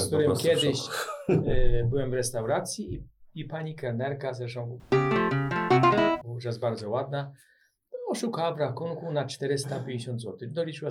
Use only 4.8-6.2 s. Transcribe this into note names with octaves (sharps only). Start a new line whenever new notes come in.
C#3 G4
F3 A3
C#3
F3 A3
C3 F#4
F4
D#3 G#3
E4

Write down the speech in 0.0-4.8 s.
z którym kiedyś y, byłem w restauracji i, i pani kelnerka, zresztą